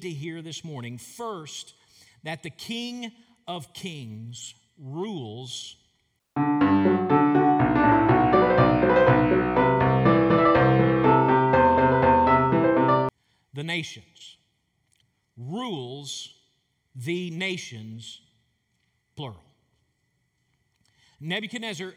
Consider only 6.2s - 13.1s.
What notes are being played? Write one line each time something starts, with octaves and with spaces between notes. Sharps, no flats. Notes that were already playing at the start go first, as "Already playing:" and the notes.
D3
G2
F#3
D3 A4
D3 F#4
B1
D4
A2
E4
B1 F#4
F#3 D5
B4
C5
B1 D5
F#3 C5
B4
C5
B1 B4
F#3
C3 B4
C2
E3 D5
E3 D5
E5
D5
C2 C5
E3
C3 A4
C3 G4
E2 C5
C3 C5
B4
E2 C5
C3 E5
E3
C5
C3
D5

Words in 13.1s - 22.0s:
the nations, rules the nations, plural. Nebuchadnezzar